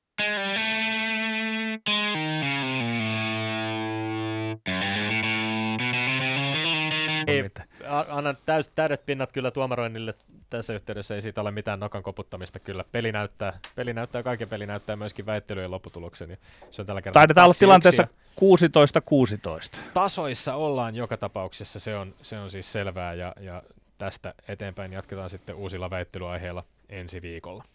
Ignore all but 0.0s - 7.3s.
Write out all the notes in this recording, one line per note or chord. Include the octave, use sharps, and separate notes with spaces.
G#3
G3
A3
G#3
D#3
C#3
C3
A#2
A2
F#2
G2
G#2
A2
A2
B2
B2
C3
C3
C#3
D#3
E3
D#3
D#3
D#3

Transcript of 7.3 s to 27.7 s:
Ei, annan täys, täydet pinnat kyllä tuomaroinnille tässä yhteydessä. Ei siitä ole mitään nokan koputtamista kyllä. Peli näyttää, peli näyttää kaiken peli näyttää myöskin väittelyjen lopputuloksen. Se on tällä kertaa Taidetaan olla tilanteessa 16-16. Tasoissa ollaan joka tapauksessa, se on, se on siis selvää ja, ja tästä eteenpäin jatketaan sitten uusilla väittelyaiheilla ensi viikolla.